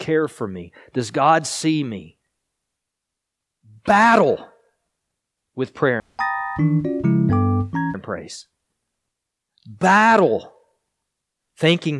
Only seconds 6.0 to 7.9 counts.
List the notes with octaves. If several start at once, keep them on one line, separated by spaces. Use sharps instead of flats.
G5 A#5 B5 D#6 A6 A#6
D#3 E3 D4
C#4 F4 F#4 D5
C#3 F3 G#3 E4
G2 B3 A4 G5 D6
E3 C#4 A#5 G#6